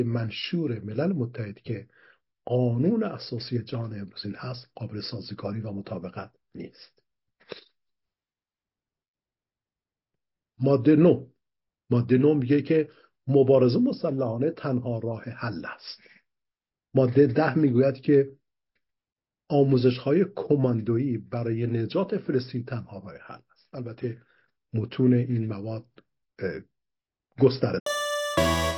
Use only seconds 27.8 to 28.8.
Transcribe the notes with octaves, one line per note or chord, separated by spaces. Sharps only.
D5
E2 E4 C#5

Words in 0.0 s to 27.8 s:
منشور ملل متحد که قانون اساسی جهان امروزین هست قابل سازگاری و مطابقت نیست. ماده نو. ماده نو میگه که مبارزه مسلحانه تنها راه حل است. ماده ده می‌گوید که آموزش های کماندویی برای نجات فلسطین تنها راه حل است. البته متون این مواد گستره